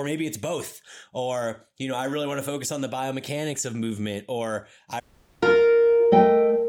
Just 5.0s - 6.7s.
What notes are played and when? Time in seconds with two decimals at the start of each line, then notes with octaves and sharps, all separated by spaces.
5.42 F4 A#4
6.12 A3 D#5 G5